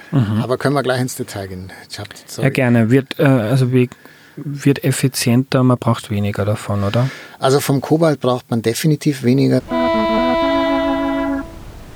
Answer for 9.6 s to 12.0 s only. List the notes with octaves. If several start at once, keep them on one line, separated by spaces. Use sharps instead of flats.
B3 E4
A3
A3
B3
C#4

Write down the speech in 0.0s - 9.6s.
Mhm. Aber können wir gleich ins Detail gehen. Ja, gerne. Wird, äh, also wie wird effizienter, man braucht weniger davon, oder? Also vom Kobalt braucht man definitiv weniger.